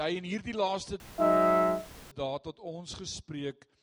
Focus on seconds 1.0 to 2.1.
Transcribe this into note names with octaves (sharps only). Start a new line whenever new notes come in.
F#3 G#3 D#4 E5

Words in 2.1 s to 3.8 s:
dae tot ons gespreek